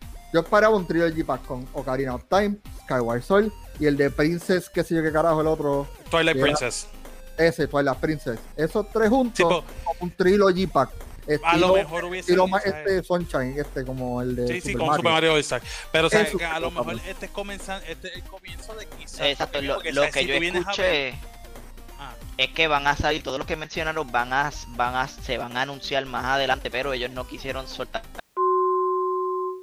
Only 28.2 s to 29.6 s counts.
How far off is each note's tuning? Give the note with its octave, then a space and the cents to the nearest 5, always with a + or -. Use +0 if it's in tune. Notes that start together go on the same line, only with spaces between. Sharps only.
F#4 +0 C6 +0